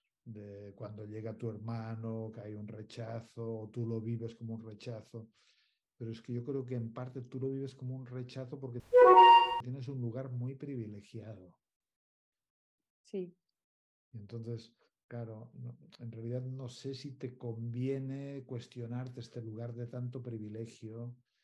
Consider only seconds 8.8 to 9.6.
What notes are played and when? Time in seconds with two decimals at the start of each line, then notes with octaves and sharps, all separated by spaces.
8.93 B4
9.04 F#4
9.14 A#5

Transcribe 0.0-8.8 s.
de cuando llega tu hermano, que hay un rechazo, o tú lo vives como un rechazo, pero es que yo creo que en parte tú lo vives como un rechazo porque